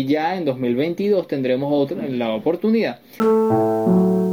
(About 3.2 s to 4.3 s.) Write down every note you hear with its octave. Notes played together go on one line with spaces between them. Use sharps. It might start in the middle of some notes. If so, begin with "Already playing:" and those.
Already playing: A3 E6
A2
F#3